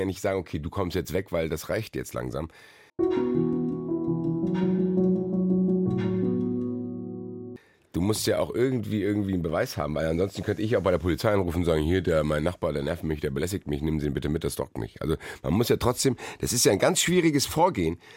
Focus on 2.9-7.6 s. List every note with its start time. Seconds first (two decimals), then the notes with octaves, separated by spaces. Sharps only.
2.99 E4 F#4
3.17 B3
3.34 E3
3.52 B3
3.71 B3
3.88 E4
4.07 E3
4.25 E3
4.43 F#3
4.61 F#3
4.78 F#3
4.97 F#3
5.15 F#3
5.33 F#3
5.50 F#3
5.68 F#3
5.86 A2 F#4
6.04 F#3
6.22 B3